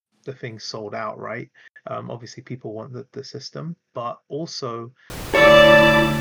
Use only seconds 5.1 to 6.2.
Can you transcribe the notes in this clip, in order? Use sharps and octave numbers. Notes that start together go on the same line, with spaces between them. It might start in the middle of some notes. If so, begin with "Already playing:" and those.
D2 E4 C#5 D5 A5 D6